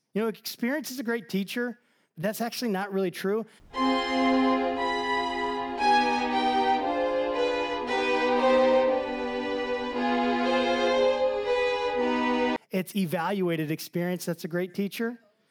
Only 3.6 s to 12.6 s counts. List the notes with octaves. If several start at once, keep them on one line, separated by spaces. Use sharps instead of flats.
C4 F4 G#4 C6
C4 F4 G#4 B5
B3 D#4 G4 G#5
G5
D4 F4 G#4 C5
B4
B3 D#4 G4 B4
C5
B3 D4 G4 B4
B3 F4 G#4
C5
D4 G#4
B4
B3 D#4 G4 B4